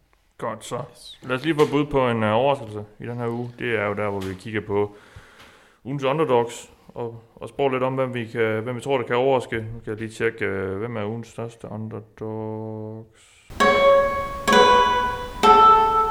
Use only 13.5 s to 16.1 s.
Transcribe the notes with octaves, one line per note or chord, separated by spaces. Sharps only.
C#5
C#5
B4
A4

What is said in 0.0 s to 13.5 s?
Godt, så lad os lige få bud på en uh, overraskelse i den her uge. Det er jo der, hvor vi kigger på ugens underdogs, og, og spurgte lidt om, hvem vi, kan, hvem vi tror, der kan overraske. Nu kan jeg lige tjekke, uh, hvem er ugens største underdogs.